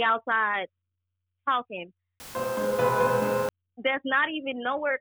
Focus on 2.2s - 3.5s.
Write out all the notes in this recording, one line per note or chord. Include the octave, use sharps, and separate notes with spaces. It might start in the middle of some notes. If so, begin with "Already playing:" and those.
E1 C5
G#3 C5
E1 B4
E1 C5
G#3